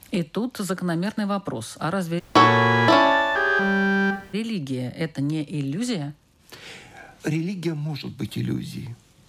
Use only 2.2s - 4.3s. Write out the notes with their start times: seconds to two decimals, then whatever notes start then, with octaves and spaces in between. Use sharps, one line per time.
2.35 A#2 F#4 A4 C#5 G#5 B5
2.88 C#4 D4 E4 A5
3.35 G4 G#4
3.59 G3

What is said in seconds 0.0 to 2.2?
И тут закономерный вопрос. А разве